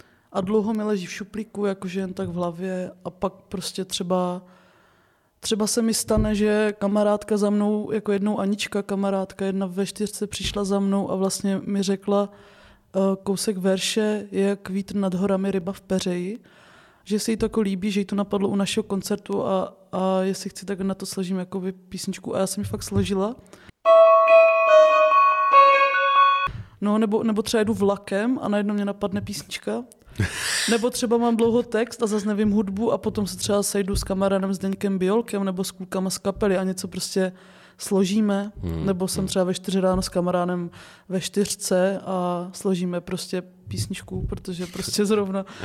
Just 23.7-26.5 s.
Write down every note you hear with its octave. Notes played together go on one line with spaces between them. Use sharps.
E5 C#6
C#6
E5 D#7
D#7
D#5 F#6
C#6
C#6
C#6
C#5 C#6
D#7
F#6
C#6